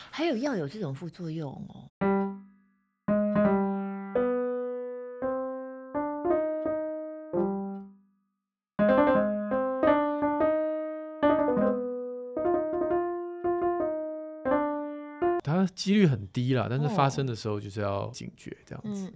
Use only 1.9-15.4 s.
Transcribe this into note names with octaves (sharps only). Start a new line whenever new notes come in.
G3
G#3
G#3
G3
B3
C4
D4
F4
D#4
D#4
F3
G3
G#3
C4
D4
C4
G#3
C4
D#4
D4
D4
D#4
D4
D#4
D4
B3
G#3 C4
B3
D#4
F4
D#4
F4
D#4
F4
F4
F4
D#4
C4
D4
F4